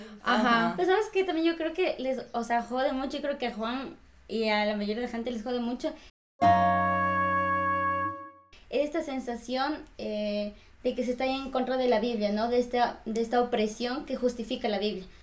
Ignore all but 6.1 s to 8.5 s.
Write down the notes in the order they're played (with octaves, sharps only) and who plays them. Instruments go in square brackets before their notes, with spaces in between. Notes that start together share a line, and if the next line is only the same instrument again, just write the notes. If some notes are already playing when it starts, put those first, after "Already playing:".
[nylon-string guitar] F#2 D#4 F5 [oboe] C#5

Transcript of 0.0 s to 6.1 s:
Ajá. Pero sabes que también yo creo que les, o sea, jode mucho, y creo que a Juan y a la mayoría de la gente les jode mucho